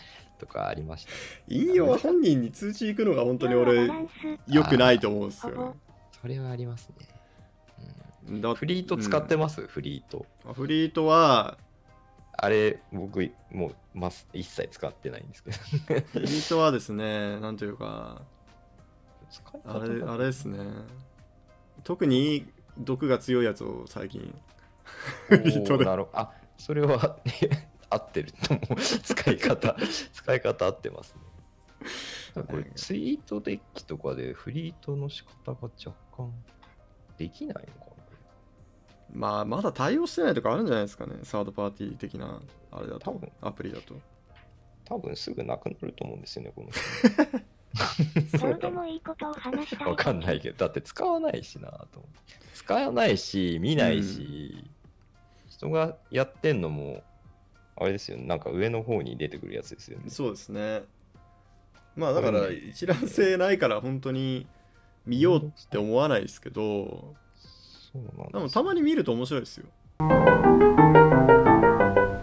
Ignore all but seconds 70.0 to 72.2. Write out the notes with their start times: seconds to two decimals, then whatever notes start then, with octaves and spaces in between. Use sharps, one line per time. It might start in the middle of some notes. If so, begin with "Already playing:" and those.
Already playing: D#3
70.10 F1 C5
70.21 C5
70.27 B4
70.44 E2 G4
70.61 G#4
70.78 D#3 A4
70.95 A#4
71.12 C3 B4
71.29 A#4
71.46 A1 A4
71.63 A#4
71.79 G2 B4
71.97 B4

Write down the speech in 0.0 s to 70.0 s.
とかありましたね。引用は本人に通知行くのが本当に俺バランス良くないと思うんですよねそれはありますね。だフリート使ってます、フリート。うんフリートはあれ、僕、もう、ます一切使ってないんですけど。フリートはですねなんというかあれがあれですね特に毒が強いやつを最近フリートであ、それは合ってると思う。使い方、使い方合ってますね。これ、ツイートデッキとかでフリートの仕方が若干できないのかなまあまだ対応してないとかあるんじゃないですかねサードパーティー的なあれだと多分アプリだと多分すぐなくなると思うんですよね、このどう でもいいことを話した人。い。わかんないけど、だって使わないしなと思って。使わないし、見ないし、人がやってんのも、あれですよね、なんか上の方に出てくるやつですよね。そうですねまあだから一覧性ないから本当に見ようって思わないですけどそうなんでもたまに見ると面白いですよ